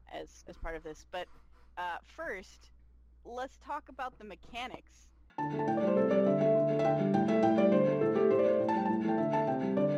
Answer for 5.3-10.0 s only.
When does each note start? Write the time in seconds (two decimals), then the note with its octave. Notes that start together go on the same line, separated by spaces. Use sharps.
5.38 D3 A5
5.53 A3
5.59 A5
5.67 A2 G5
5.77 D5
5.82 G3 C5
5.96 C3 A4
6.11 G3 D5
6.26 D3 E5
6.41 A3 E5
6.55 D3
6.70 A3
6.79 E5
6.85 D3 G5
6.99 G3
7.14 A2 G5
7.28 A3 E5
7.43 A2 G5
7.57 G3 D5
7.72 D3 C5
7.87 A3
8.01 A2 A4
8.16 A3 G4
8.31 A2 C5
8.39 D5
8.45 A3 C5
8.60 A2
8.69 A5
8.74 G3 G5
8.85 A2 A5
9.04 E3 A3 G5
9.18 D3 E5
9.33 A3 A5
9.47 C3 G5
9.62 G3
9.77 D3 D5